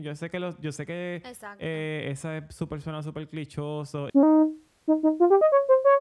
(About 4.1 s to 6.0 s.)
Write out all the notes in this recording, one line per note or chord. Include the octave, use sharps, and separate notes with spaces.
C#4
D#4
D#4
D#4
F4
G4
D#5
C#5
C5
C#5